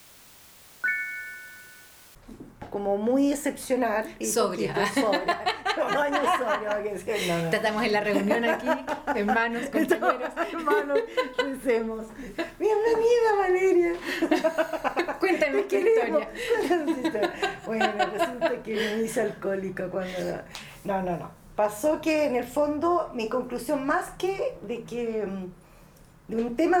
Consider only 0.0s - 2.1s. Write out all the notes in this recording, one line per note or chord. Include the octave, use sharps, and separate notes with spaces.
F#6 A6 C#7